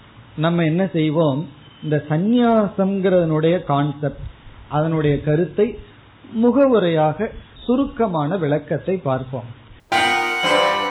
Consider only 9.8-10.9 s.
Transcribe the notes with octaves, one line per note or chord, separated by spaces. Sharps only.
B3 D#4 F4 A#4 F#5 G5 B6
G2 C4 D4 C5 B5